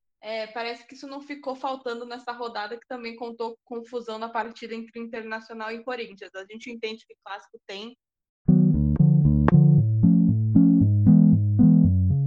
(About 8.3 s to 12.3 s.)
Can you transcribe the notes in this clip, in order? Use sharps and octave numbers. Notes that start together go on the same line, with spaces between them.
D#3 F#3 B3
D2
D3 F3
D2
D3 F3
A2
F3 A3 C#4
A2
F3 A3 C#4
G#2
E3 G#3 B3
G#2
E3 G#3 B3
F#2
C#3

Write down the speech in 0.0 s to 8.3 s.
É, parece que isso não ficou faltando nessa rodada, que também contou confusão na partida entre Internacional e Corinthians. A gente entende que clássico tem